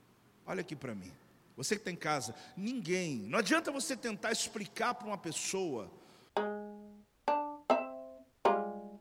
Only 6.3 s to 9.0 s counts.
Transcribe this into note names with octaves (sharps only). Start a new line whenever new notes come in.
G#3
D4
C4 E5
G3 G#3 F4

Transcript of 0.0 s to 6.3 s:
Olha aqui para mim. Você que está em casa, ninguém. Não adianta você tentar explicar para uma pessoa